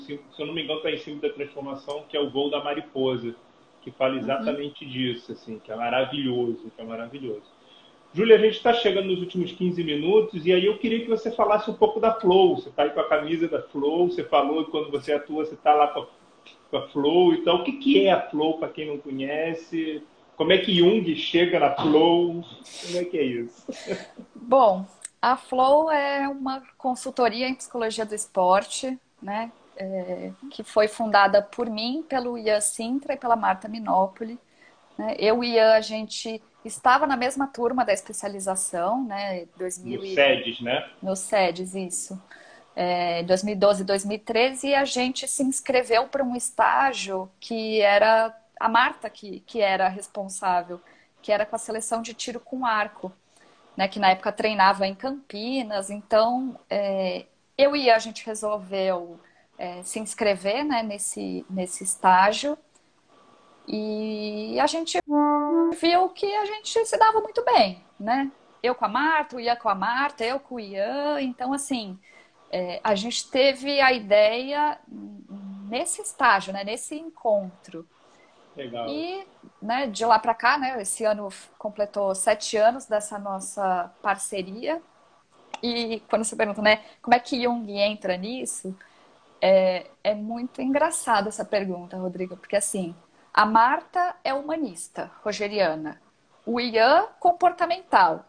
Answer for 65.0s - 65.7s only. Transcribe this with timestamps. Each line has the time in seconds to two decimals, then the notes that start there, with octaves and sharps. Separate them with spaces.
65.08 D4
65.49 E4